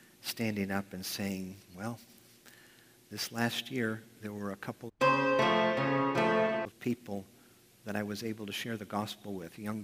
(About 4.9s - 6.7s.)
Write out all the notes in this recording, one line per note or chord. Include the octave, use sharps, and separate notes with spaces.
C#3 C5
F3 A3
C#3
F3 A3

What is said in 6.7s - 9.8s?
of people that I was able to share the gospel with, young